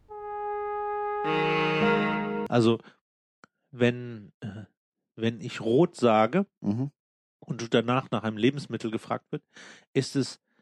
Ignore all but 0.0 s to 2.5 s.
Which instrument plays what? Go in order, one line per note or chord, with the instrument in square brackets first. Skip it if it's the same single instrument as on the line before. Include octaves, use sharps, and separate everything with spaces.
[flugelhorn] G#4
[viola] D#3 F#3
[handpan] G#3 A#4 F5